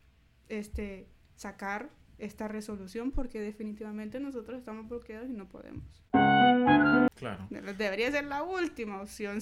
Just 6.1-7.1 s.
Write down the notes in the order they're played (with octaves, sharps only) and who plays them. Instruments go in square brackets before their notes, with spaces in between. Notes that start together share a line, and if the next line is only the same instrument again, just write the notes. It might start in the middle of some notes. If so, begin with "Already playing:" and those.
[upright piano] C#2 [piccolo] F#5
[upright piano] B3
[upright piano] D2 [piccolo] G#5
[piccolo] F#6
F6
[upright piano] B3